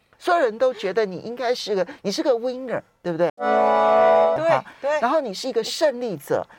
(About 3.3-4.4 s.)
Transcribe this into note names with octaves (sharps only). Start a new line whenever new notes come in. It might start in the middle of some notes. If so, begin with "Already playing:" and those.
A3 C#4 B4 D5 E5 F#5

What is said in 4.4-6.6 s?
对，对。然后你是一个胜利者，